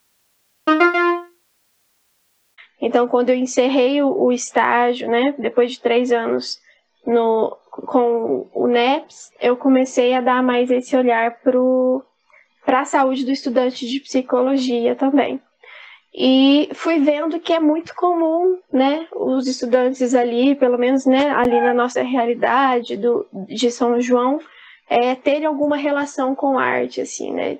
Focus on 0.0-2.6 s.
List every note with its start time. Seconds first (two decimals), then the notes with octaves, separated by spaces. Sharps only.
0.67 D#4
0.80 F4
0.94 F4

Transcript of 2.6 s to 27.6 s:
Então, quando eu encerrei o, o estágio, né, depois de três anos no, com o NEPS, eu comecei a dar mais esse olhar para a saúde do estudante de psicologia também. E fui vendo que é muito comum, né, os estudantes ali, pelo menos, né, ali na nossa realidade do, de São João, é, terem alguma relação com arte, assim, né?